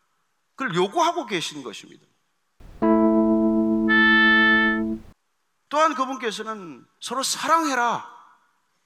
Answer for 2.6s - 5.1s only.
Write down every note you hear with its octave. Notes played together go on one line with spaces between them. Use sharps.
A3 E4
A4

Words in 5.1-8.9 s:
또한 그분께서는 서로 사랑해라.